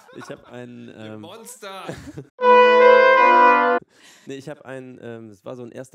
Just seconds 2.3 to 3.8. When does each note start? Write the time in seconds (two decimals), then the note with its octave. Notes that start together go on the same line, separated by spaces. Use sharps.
2.41 A3 E4 B4
2.79 C5
3.15 B3 D4 F4 B4